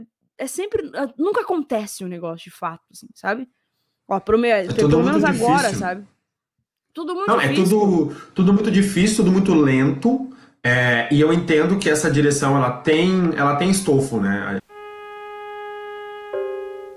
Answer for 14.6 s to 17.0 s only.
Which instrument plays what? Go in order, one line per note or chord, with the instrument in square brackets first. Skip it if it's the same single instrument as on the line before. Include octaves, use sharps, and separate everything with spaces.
[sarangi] G#4
[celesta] G4 C5 D5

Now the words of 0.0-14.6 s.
é sempre. Ah, nunca acontece um negócio de fato, assim, sabe? Ó, é pelo menos agora, difícil. sabe? Tudo muito Não, é difícil. É tudo, tudo muito difícil, tudo muito lento. É, e eu entendo que essa direção ela tem, ela tem estofo, né?